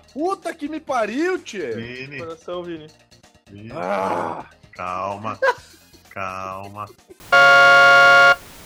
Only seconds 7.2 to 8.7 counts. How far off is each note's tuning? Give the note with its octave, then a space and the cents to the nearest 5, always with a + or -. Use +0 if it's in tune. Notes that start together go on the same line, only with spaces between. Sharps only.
C#5 +0 F5 +10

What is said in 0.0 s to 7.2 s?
Puta que me pariu, tio! Vini, Coração, Vini. Vini, Ah! calma. Calma.